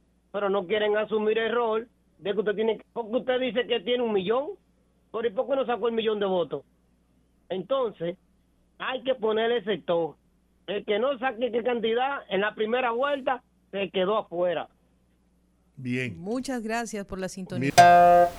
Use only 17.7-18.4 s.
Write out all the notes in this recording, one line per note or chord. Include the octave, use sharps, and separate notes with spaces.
F3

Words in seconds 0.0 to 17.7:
Pero no quieren asumir el rol de que usted tiene. Porque usted dice que tiene un millón. ¿Por ¿y por qué no sacó el millón de votos? Entonces, hay que ponerle sector. El que no saque qué cantidad en la primera vuelta se quedó afuera. Bien. Muchas gracias por la sintonía.